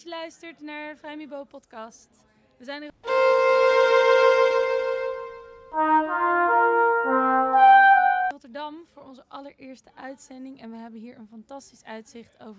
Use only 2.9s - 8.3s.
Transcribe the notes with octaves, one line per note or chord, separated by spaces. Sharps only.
A#4 C5
D#4
F4
A#4
C4
G5
F#5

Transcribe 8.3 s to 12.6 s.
Rotterdam voor onze allereerste uitzending en we hebben hier een fantastisch uitzicht over